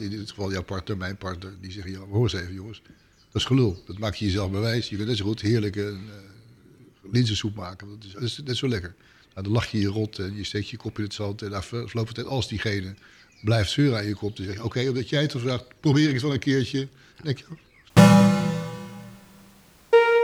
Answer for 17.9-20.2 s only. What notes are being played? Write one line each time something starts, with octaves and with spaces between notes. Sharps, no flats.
A#2 E3 G3
A#4